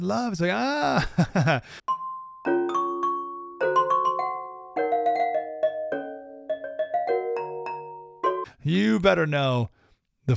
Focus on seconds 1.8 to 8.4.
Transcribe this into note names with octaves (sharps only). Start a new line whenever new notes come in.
C6
C#4 F4 A4 C#5 A#5
D#6
C#6
C#6
F#4 A4 C5 A#5
C6
C#6
C6
F#5
D#4 A#4 C#5 F#5
F5
F5
F#5
F5
D#5
D#5
C#4 A4 C#5
D#5
C#5
D#5
F5
F#4 A#4 C#5 F#5
A#5
A#5
F#4 A4 C#5 C6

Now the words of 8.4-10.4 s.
you better know the